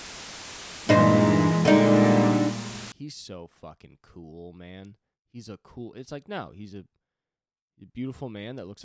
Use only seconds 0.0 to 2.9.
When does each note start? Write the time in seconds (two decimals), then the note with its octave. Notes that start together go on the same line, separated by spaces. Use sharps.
0.89 G2 A#2 E3 G#3 D#4 C5
1.65 A#2 D3 G3 G#3 D#4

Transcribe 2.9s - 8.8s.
he's so fucking cool, man. He's a cool. It's like no, he's a, a beautiful man that looks